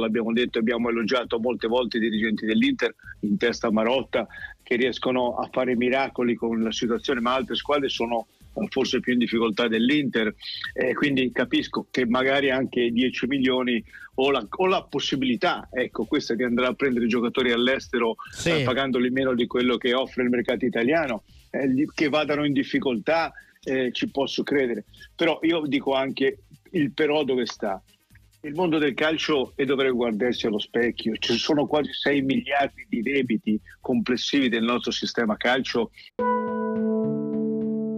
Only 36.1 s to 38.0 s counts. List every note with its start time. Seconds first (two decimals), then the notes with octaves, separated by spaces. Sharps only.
36.19 A3 B4
36.48 A3
36.76 A3
37.04 D3
37.33 A3
37.61 A3